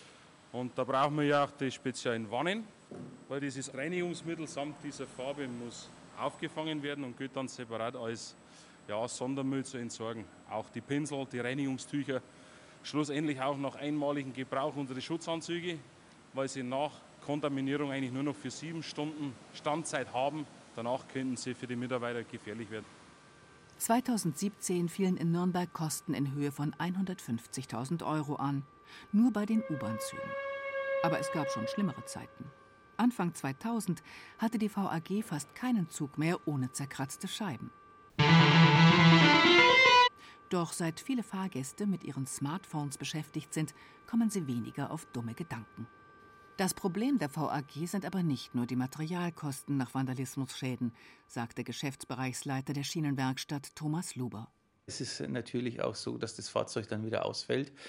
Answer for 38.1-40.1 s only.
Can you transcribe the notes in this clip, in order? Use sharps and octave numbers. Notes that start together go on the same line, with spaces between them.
D3
E3
D3
E3
D3
E3
F3
E3
E4
D4
E4
F4
B4
C5
B4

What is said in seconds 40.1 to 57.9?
Doch seit viele Fahrgäste mit ihren Smartphones beschäftigt sind, kommen sie weniger auf dumme Gedanken. Das Problem der VAG sind aber nicht nur die Materialkosten nach Vandalismusschäden, sagt der Geschäftsbereichsleiter der Schienenwerkstatt Thomas Luber. Es ist natürlich auch so, dass das Fahrzeug dann wieder ausfällt